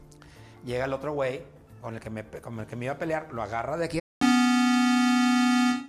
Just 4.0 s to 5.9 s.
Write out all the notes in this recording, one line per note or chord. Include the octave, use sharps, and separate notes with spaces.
B3 C#4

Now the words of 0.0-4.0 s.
Llega el otro güey con el, que me, con el que me iba a pelear, lo agarra de aquí